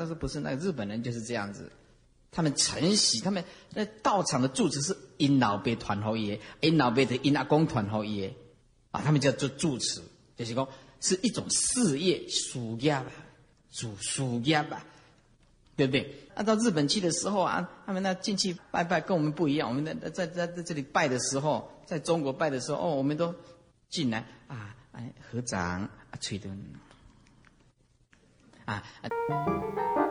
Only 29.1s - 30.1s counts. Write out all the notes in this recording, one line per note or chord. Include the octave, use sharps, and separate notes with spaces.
A#4
D3 F5 B5
E2 F3 G3 E4 G#4 D6
A4
G#4 A4 B4 G5 A5 A#5
D4 D#4 F4 G4 F#5 G#5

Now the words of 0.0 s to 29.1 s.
他说不是，那个日本人就是这样子。他们承袭，他们那道场的住持是因老辈团后爷，因老辈的因阿公团后爷，啊，他们叫做住持，就是讲是一种事业属业吧，主属业吧，对不对？按到日本去的时候啊，他们那进去拜拜跟我们不一样，我们在在在在这里拜的时候，在中国拜的时候，哦，我们都进来啊，哎，合掌啊，吹灯。啊啊！